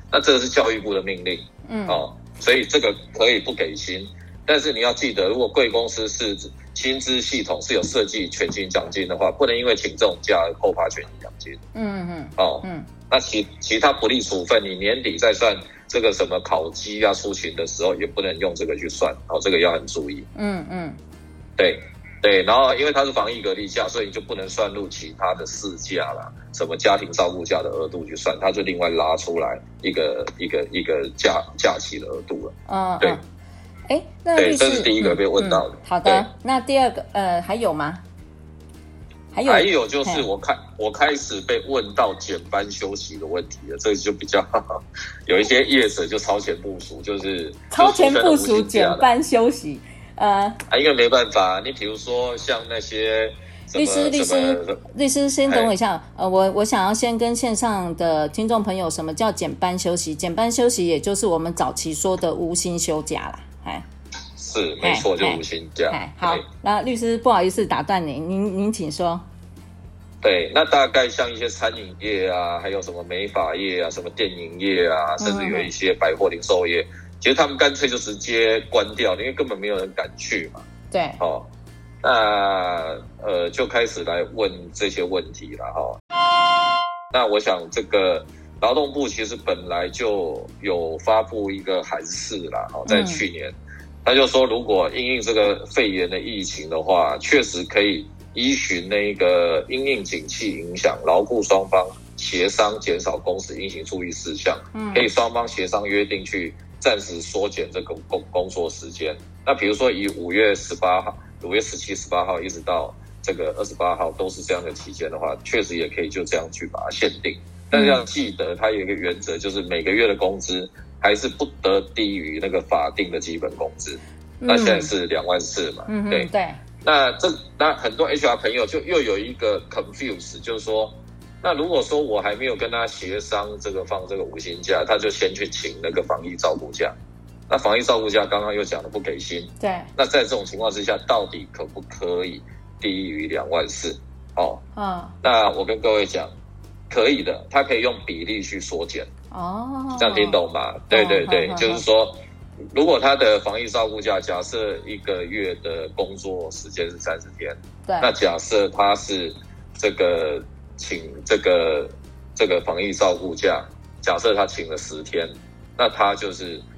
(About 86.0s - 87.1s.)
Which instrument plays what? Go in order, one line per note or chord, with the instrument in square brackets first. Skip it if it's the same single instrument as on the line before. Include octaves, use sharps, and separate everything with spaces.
[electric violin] F5 C6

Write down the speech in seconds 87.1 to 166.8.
那我想这个劳动部其实本来就有发布一个函释啦，哦，在去年，嗯、他就说如果因应这个肺炎的疫情的话，确实可以依循那个因应景气影响，劳雇双方协商减少工时应行注意事项，嗯，可以双方协商约定去。暂时缩减这个工工作时间。那比如说，以五月十八号、五月十七、十八号一直到这个二十八号都是这样的期间的话，确实也可以就这样去把它限定。但是要记得，它有一个原则，就是每个月的工资还是不得低于那个法定的基本工资。那现在是两万四嘛？嗯，对对。那这那很多 HR 朋友就又有一个 confuse，就是说。那如果说我还没有跟他协商这个放这个五薪假，他就先去请那个防疫照顾假。那防疫照顾假刚刚又讲了不给薪，对。那在这种情况之下，到底可不可以低于两万四？哦，嗯。那我跟各位讲，可以的，他可以用比例去缩减。哦，这样听懂吗？对对对，就是说，如果他的防疫照顾假，假设一个月的工作时间是三十天，对，那假设他是这个请这个这个防疫照顾假，假设他请了十天，那他就是。